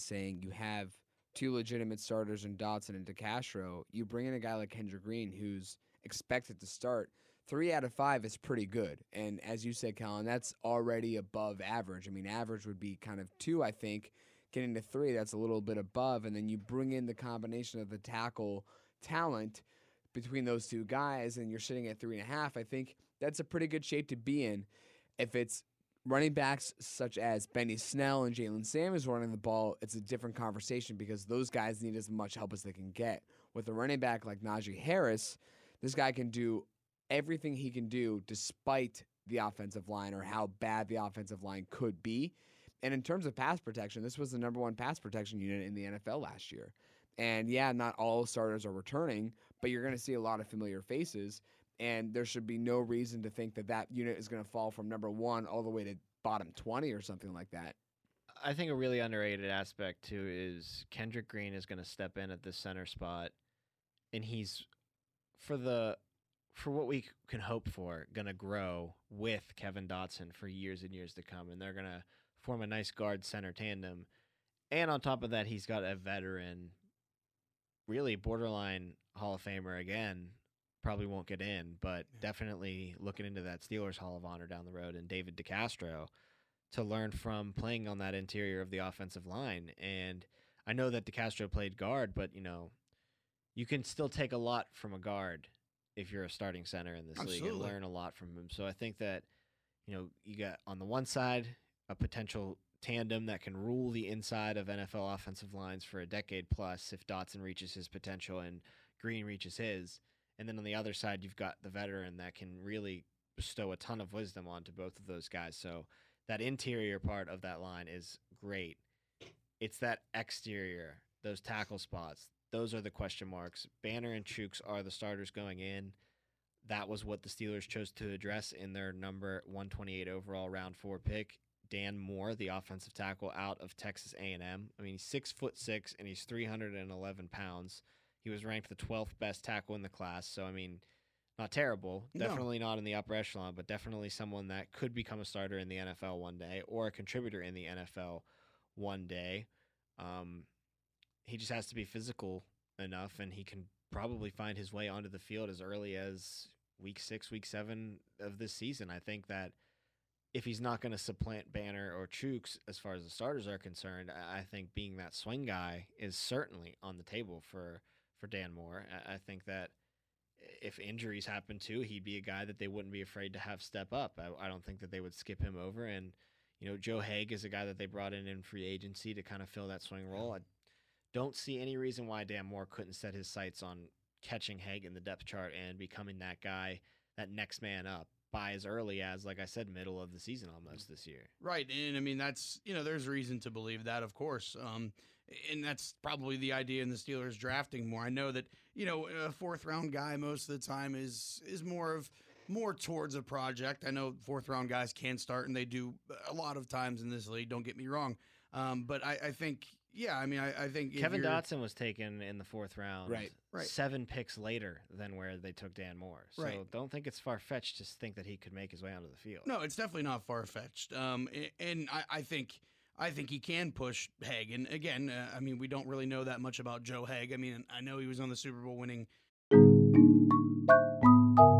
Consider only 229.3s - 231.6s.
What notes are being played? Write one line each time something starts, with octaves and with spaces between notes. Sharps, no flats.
A2 D3 G3 B3 D#4 G#4
A#3 D4 D#4
C#6
C5 E5 C#6 F#6 G6
A2 B3 B5 D#6
G#2 C#3 A#4 E5 G#5 D#6